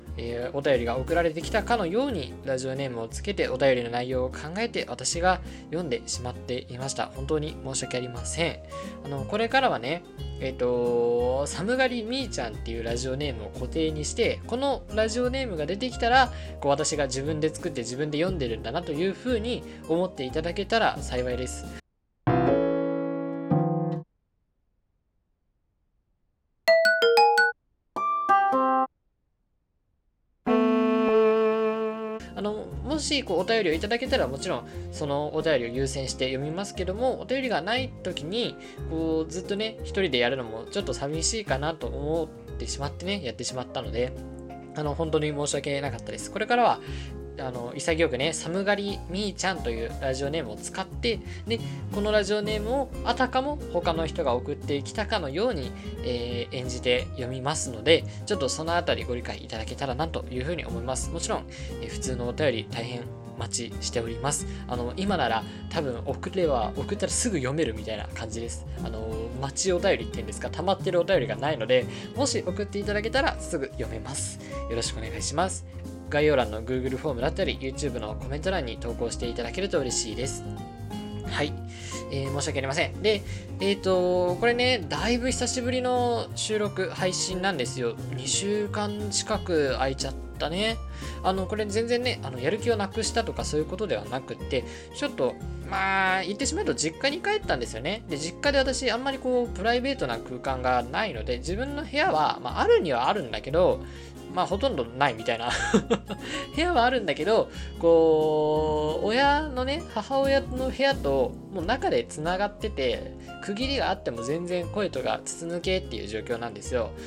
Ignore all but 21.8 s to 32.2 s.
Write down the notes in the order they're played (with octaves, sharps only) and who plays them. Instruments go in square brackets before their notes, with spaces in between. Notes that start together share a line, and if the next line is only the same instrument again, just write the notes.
[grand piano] C2 E3 F4
[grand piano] E3 C#4 [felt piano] A4 C#5
[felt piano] D#3 F3 B4
[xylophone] E5
F#6
A#4
G#5
F#6
[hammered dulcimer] D6
G4
C4
[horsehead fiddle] A3 [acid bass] B3
[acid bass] A4